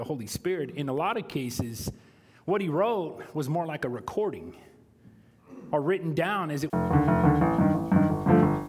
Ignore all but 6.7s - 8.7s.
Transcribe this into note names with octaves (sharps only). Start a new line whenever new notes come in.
F1
D#2 D3
F1
D#2 D3
A1
G2 D#3
A1
G2 D#3
G1
G2 D3 F3 A3
G1